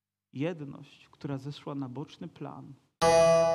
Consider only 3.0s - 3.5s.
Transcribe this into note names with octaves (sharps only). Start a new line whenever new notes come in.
E3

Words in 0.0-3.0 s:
jedność, która zeszła na boczny plan,